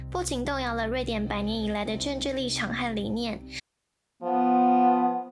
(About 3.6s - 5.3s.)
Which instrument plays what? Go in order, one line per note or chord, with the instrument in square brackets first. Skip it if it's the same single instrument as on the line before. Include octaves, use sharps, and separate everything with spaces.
[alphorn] F3 [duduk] B3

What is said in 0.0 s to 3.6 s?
不仅动摇了瑞典百年以来的政治立场和理念，